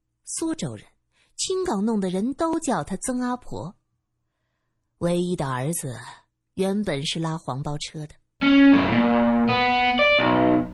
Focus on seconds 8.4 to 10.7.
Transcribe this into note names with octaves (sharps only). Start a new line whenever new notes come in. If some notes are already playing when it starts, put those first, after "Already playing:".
C#4
F#2 A2
A#2
B3
D5
B1